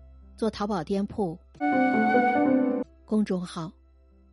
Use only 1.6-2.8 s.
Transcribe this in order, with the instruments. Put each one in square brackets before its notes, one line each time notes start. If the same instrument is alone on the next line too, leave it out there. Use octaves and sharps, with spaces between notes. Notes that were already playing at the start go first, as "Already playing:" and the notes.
Already playing: [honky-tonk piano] D4 [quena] F#5
[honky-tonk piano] C4
A3
B3
D4
C4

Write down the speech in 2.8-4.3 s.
公众号。